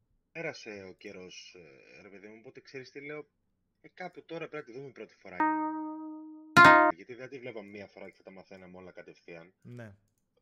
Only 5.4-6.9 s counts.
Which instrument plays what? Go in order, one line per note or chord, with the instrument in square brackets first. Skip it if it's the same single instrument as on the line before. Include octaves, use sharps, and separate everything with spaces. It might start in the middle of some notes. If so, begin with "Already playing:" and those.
Already playing: [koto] D#4
F4
D#4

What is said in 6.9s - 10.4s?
Γιατί δεν τη βλέπαμε μία φορά και θα τα μαθαίναμε όλα κατευθείαν. Ναι.